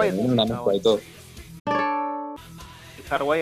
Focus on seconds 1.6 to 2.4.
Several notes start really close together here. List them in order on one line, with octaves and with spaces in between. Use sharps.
D4 D5 C#5 A4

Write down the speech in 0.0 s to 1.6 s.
Hard- una mezcla de todo.